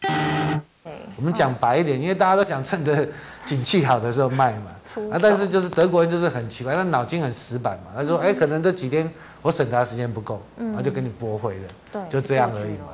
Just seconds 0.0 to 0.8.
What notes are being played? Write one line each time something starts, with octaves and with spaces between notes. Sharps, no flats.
D3 D#3 G4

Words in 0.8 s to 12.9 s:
对，我们讲白一点，因为大家都想趁着景气好的时候卖嘛。啊，但是就是德国人就是很奇怪，他脑筋很死板嘛。他说，哎，可能这几天我审查时间不够，然后就给你驳回了，对，就这样而已嘛。